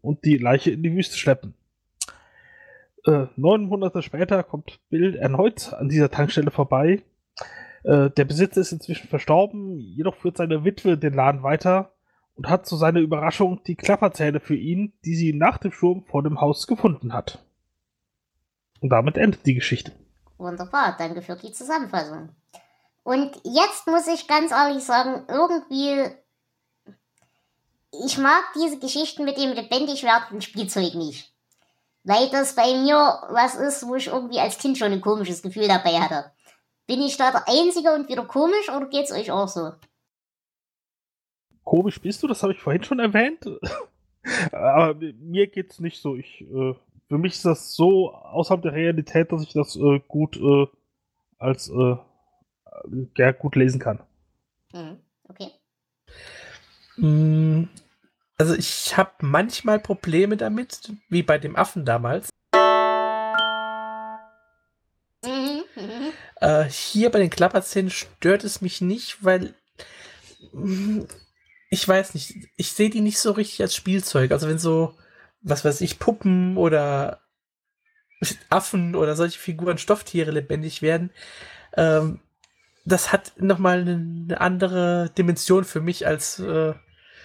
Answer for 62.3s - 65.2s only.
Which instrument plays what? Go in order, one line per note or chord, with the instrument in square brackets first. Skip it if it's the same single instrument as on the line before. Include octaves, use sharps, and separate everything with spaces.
[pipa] A3 [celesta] F#4 D5 B6
[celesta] F6 G7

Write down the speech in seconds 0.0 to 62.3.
und die Leiche in die Wüste schleppen. Äh, neun Monate später kommt Bill erneut an dieser Tankstelle vorbei. Äh, der Besitzer ist inzwischen verstorben, jedoch führt seine Witwe den Laden weiter und hat zu seiner Überraschung die Klapperzähne für ihn, die sie nach dem Sturm vor dem Haus gefunden hat. Und damit endet die Geschichte. Wunderbar, danke für die Zusammenfassung. Und jetzt muss ich ganz ehrlich sagen, irgendwie, ich mag diese Geschichten mit dem lebendig werdenden Spielzeug nicht. Weil das bei mir was ist, wo ich irgendwie als Kind schon ein komisches Gefühl dabei hatte. Bin ich da der Einzige und wieder komisch oder geht's euch auch so? Komisch bist du, das habe ich vorhin schon erwähnt. Aber mir geht's nicht so. Ich, äh, für mich ist das so außerhalb der Realität, dass ich das äh, gut äh, als äh, ja, gut lesen kann. Mhm. Okay. Mm, Also ich habe manchmal Probleme damit, wie bei dem Affen damals.